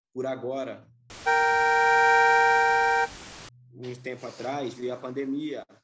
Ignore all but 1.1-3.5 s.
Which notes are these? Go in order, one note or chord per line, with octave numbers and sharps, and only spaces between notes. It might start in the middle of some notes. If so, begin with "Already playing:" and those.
A#4 G5